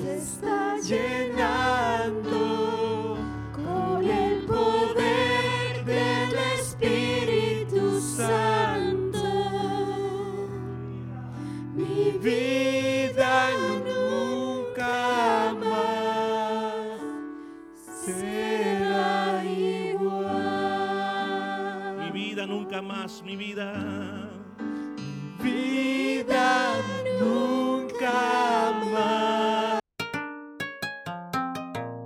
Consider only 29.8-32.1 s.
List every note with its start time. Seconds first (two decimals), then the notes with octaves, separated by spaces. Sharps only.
29.99 A#4
30.14 D4
30.60 C#5
30.82 G#5
31.06 F3
31.33 C4
31.55 D#5
31.75 A#2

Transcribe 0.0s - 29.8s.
Se está llenando con el poder del Espíritu Santo. Mi vida nunca más será igual. Mi vida nunca más, mi vida.